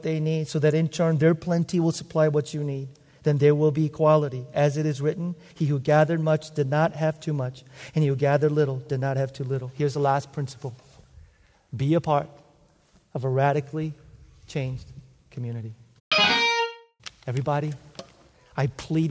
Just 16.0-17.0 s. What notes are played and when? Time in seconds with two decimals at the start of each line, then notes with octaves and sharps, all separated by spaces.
16.12 D#5
16.18 G#4
16.24 F#5
16.30 A#4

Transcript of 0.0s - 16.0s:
they need, so that in turn their plenty will supply what you need. Then there will be equality. As it is written, he who gathered much did not have too much, and he who gathered little did not have too little. Here's the last principle be a part of a radically changed community.